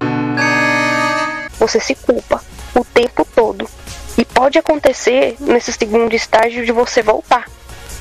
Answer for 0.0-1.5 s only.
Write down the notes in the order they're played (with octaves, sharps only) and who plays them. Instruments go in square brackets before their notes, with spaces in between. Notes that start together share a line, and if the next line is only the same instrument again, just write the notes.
[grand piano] B2 D3
[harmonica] D4 D#4 [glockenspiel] G#6 C#7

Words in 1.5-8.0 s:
você se culpa o tempo todo. E pode acontecer nesse segundo estágio de você voltar